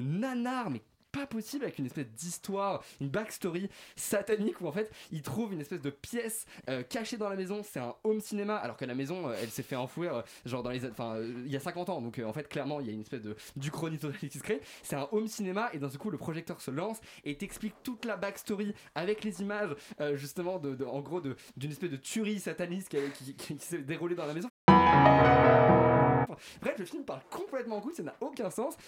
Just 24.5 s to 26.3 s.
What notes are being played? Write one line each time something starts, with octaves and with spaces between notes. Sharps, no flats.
E2 B5
G#5
C#3
D#5
E1
F#5
E1 E5
E2
C#3